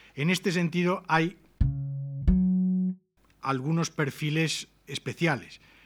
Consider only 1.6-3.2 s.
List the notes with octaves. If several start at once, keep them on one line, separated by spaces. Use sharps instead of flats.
C#3
F#3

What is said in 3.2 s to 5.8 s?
algunos perfiles especiales.